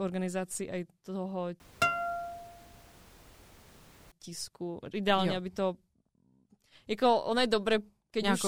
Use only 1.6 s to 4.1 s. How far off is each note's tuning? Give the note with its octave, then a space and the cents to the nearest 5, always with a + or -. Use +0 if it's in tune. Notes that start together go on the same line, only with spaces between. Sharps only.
F5 -20